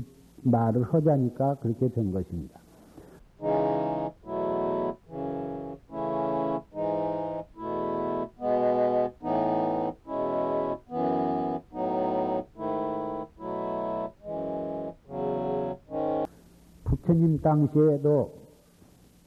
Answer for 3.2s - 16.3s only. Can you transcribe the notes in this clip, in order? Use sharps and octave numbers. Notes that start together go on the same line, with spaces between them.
C#3 E3 G#3 D#4
E2 B2 F#3 A3 E4
F#2 C#3 E3
C#3 E3 A3 C#4 E4
G#2 E3 G#3 D#4
E2 B2 A3 E4
B2 G#3 B3
A2 E3 B3 D#4
E2 B2 G#3 C#4 E4
F#2 E3 B3
A2 F#3 B3 D#4
G#2 D#3 A3 E4
B2 F#3 A3 E4
F#2 E3 G#3
E2 C#3 F#3
G#2 D#3 G#3 C#4